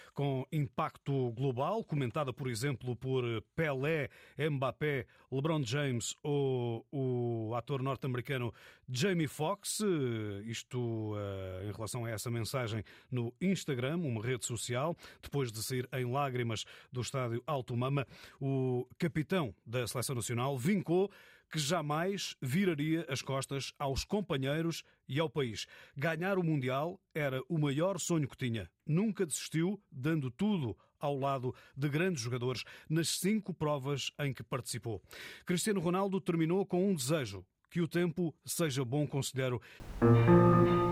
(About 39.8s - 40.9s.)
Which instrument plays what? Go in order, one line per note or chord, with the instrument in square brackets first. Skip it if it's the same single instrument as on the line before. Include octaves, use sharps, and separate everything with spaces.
[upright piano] A#2
F3
F3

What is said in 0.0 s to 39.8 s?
com impacto global, comentada, por exemplo, por Pelé, Mbappé, LeBron James ou o ator norte-americano Jamie Foxx, isto uh, em relação a essa mensagem no Instagram, uma rede social, depois de sair em lágrimas do estádio Alto Mama, o capitão da Seleção Nacional vincou que jamais viraria as costas aos companheiros e ao país. Ganhar o Mundial era o maior sonho que tinha. Nunca desistiu, dando tudo ao lado de grandes jogadores nas cinco provas em que participou. Cristiano Ronaldo terminou com um desejo que o tempo seja bom conselheiro